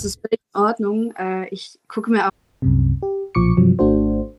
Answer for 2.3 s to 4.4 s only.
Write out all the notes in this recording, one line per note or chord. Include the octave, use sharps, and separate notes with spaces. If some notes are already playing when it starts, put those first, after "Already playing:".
C2 F#2 C3
G4
B1 A#2 F3 C#6 D6 C#7
G2 C3 F3 F#3
G#1 A3 D4 F#4 C5